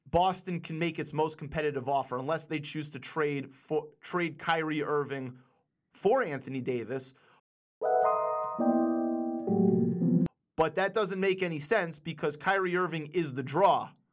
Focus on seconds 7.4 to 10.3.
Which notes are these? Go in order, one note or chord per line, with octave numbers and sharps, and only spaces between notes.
A4 B4 D#5 E5 F#5
D#5 A#5 C6 D#6
A#3 B3 E4 D5 D#5 G5
A2 F#3 G#3 A3 F#4 G4
C3 F3 A#3
E3 F3 G3 B3 C4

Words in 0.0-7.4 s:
Boston can make its most competitive offer unless they choose to trade for trade Kyrie Irving for Anthony Davis.